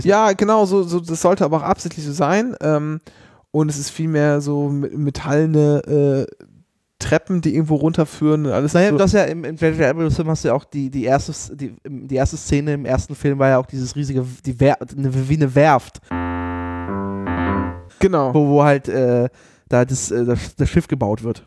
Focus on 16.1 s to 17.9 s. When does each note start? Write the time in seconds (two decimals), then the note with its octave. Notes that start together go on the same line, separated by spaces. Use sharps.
16.11 F2
16.88 G2
17.26 F2
17.37 F2
17.47 G2
17.55 F2